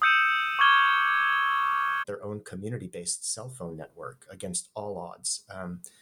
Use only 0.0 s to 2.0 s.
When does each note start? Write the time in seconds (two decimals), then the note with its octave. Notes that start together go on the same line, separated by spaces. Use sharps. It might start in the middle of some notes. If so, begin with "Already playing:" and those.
0.02 D#6 E6 G6 C#7 D#7 E7
0.59 C#6 D6 F6 G#6 G7
0.88 G7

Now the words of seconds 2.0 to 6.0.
their own community based cell phone network against all odds um,